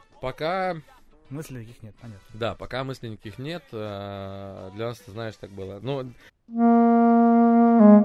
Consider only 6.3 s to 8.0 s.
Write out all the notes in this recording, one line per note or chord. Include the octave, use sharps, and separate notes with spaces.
A#3
G#3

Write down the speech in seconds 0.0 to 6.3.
Пока, Мыслей таких нет, понятно. да, пока мыслей никаких нет, э, для нас, ты знаешь, так было. Ну,